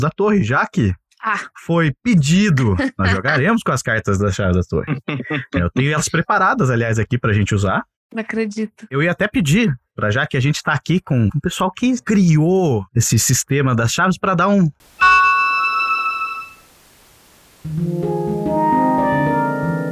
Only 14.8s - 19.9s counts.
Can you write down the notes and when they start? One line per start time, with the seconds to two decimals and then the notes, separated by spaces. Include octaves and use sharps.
15.01 C#6 E6 F#6 E7
17.65 D#3
17.78 F3
18.03 G#4
18.27 G#3
18.46 D#4
18.72 C4
18.98 D5
19.12 D3
19.26 A#4
19.63 E3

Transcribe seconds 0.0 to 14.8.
da Torre, já que Ah. foi pedido. Nós jogaremos com as cartas das Chaves da Torre. Eu tenho elas preparadas, aliás, aqui pra gente usar. não acredito. Eu ia até pedir, pra já que a gente tá aqui com o pessoal que criou esse sistema das chaves, pra dar um-